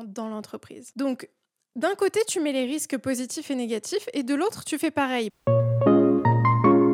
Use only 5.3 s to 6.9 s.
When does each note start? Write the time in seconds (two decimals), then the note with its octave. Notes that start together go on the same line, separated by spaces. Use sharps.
5.47 A#2 C#5
5.81 C#5
5.86 G#3 C#4 F4 D#5
6.25 A#2 A#5
6.45 C6
6.64 G#3 C#4 F4 C#6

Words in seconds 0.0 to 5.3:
dans l'entreprise. Donc, d'un côté, tu mets les risques positifs et négatifs, et de l'autre, tu fais pareil.